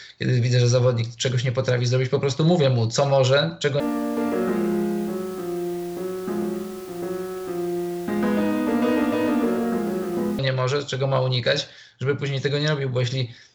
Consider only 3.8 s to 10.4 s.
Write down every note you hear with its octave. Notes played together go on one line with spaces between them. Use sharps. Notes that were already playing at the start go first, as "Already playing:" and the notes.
Already playing: A#3 D4
A#3 D4
F#3 A#3
F3 G#3
F#3
F3
F#3
F3 G#3
F#3
F3
F#3
F3
F3 G#3
G#3 B3
B3 D#4
A#3 D4
B3 D#4
A#3 D4
B3 D#4
A#3 D4
F#3 A#3
F#3 A#3
F3 G#3
F#3
F3
G#3 B3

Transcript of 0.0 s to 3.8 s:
kiedy widzę, że zawodnik czegoś nie potrafi zrobić, po prostu mówię mu, co może, czego